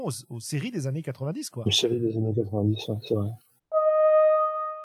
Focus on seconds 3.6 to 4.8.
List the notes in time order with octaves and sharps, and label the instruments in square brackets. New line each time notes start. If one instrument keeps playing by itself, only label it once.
[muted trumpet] D#5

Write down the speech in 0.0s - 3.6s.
aux, aux séries des années 90, quoi. Les séries des années 90, ouais, c'est vrai.